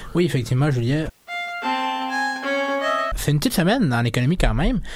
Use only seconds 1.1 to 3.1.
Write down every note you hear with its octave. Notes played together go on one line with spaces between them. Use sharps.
F5
C4 A5
G#5
C#4 C#5
D#5 E5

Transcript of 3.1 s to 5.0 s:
C'est une petite semaine dans l'économie quand même.